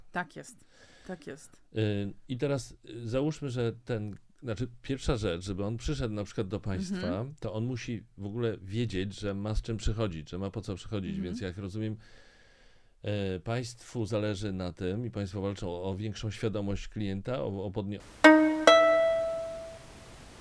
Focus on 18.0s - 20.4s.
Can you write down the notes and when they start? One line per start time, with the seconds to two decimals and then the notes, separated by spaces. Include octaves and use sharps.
18.24 D#4
18.67 E5